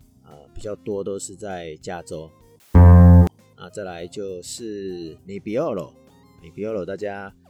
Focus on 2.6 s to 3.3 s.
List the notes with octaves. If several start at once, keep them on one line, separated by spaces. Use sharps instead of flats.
F2